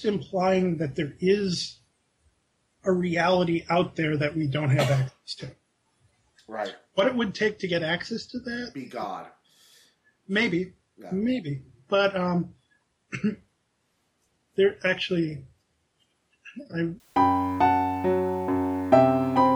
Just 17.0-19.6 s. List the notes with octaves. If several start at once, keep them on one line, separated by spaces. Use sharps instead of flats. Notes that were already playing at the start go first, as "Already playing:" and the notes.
F#2 G5 B5
F#2 F#5 A5
F#3
F#2
C3 E5 G5
C4 G5 B5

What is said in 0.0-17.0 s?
implying that there is a reality out there that we don't have access to. Right. What it would take to get access to that, Be God. maybe, Yeah. maybe, but um, there actually, I